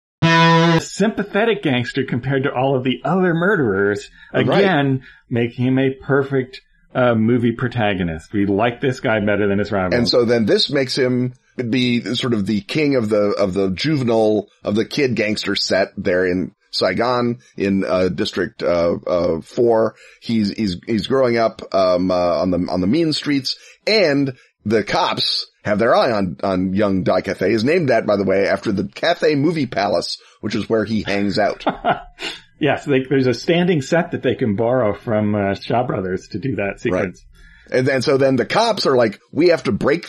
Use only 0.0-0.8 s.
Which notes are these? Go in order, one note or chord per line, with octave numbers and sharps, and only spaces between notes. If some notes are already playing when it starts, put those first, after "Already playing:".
E3